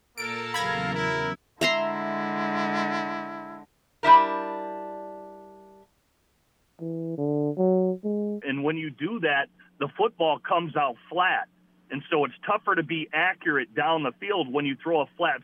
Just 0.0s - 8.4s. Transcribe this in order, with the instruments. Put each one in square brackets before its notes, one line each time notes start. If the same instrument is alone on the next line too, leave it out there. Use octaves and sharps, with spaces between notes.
[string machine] A#2 E6 A6 [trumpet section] A#3 A4 A#4 [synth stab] D7
[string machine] E2 C#3 F#3 [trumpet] F5 [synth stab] B5 G#6 A#6
[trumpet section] E4 [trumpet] A#4
[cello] D3 G#3 [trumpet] E4 [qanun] E5 A#5 C6
[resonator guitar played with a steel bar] G3 D4 E4 A#4
[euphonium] E3
D3
F#3
G#3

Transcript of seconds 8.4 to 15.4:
And when you do that, the football comes out flat. And so it's tougher to be accurate down the field when you throw a flat